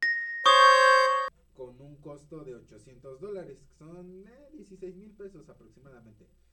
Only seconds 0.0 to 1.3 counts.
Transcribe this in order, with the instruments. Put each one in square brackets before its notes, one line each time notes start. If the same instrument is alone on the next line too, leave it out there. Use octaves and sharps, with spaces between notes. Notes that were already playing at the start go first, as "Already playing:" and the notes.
[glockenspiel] A#6
[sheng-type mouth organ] C5 C#5 G6 [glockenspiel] C#6 D#6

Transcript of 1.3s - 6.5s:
con un costo de 800 dólares, que son eh, 16 mil pesos aproximadamente,